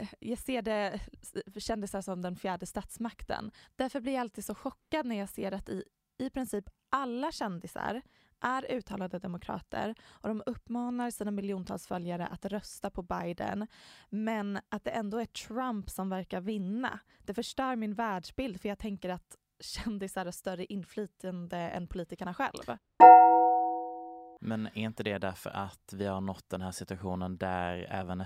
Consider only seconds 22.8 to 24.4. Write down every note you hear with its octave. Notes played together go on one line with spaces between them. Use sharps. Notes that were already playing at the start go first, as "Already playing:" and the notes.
E4 B4 F#5 A#5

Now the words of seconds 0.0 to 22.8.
jag ser det kändisar som den fjärde statsmakten. Därför blir jag alltid så chockad när jag ser att i, i princip alla kändisar är uttalade demokrater och de uppmanar sina miljontals följare att rösta på Biden men att det ändå är Trump som verkar vinna. Det förstör min världsbild för jag tänker att kändisar har större inflytande än politikerna själva.